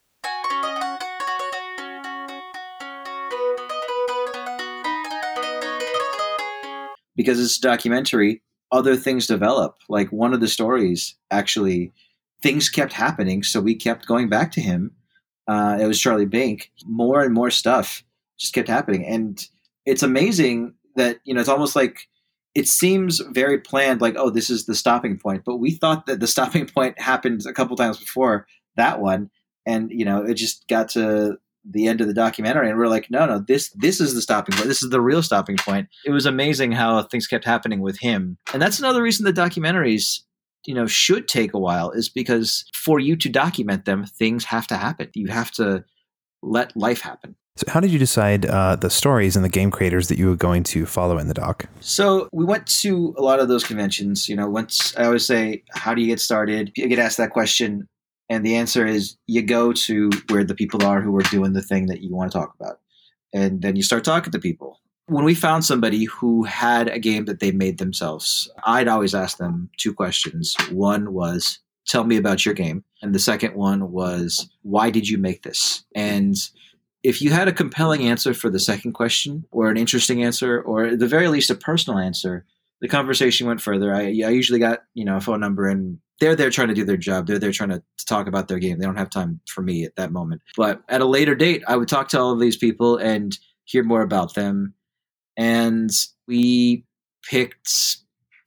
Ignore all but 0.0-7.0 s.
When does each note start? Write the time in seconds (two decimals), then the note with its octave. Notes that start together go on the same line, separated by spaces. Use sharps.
0.24 F#4 G#5
0.44 C#6
0.50 C#4
0.63 D#5
0.76 F#4
0.81 F#5
1.00 F#4 F#5
1.20 C#5
1.27 F#4
1.39 C#5
1.52 F#4
1.78 C#4
2.04 F#4
2.28 F#4
2.54 F#4
2.80 C#4
3.05 F#4
3.31 B3 B4
3.57 B3
3.69 D#5
3.82 B3
3.88 B4
4.08 B3 B4
4.27 C#5
4.34 B3
4.46 F#5
4.59 F#4
4.84 D#4 B5
5.04 G#5
5.10 D#4
5.23 F#5
5.36 B3
5.43 D#5
5.61 D#4 C#5
5.80 B4
5.87 B3
5.94 D#5
6.00 C#5
6.13 G#4
6.19 D#5
6.39 G#4 C#5
6.63 C#4